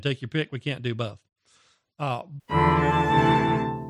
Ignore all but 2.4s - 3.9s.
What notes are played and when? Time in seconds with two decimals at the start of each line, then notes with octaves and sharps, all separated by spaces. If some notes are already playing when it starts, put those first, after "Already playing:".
2.51 E2 D3 F3 B5
2.78 A5
3.07 D2 C3 E3 A3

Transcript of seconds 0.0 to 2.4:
Take your pick. We can't do both. Uh,